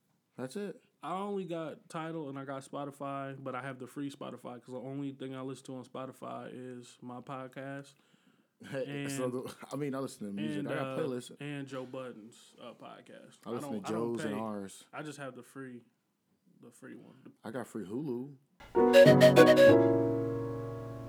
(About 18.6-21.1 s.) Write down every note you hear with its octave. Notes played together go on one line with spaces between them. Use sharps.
B3 F#4 A#4
C#5
C#3 F#3 B3 D#5
D#5
B3 D#4 F#4 B4 C#5
D#5
C#5
A#2 A#3 C#4 E4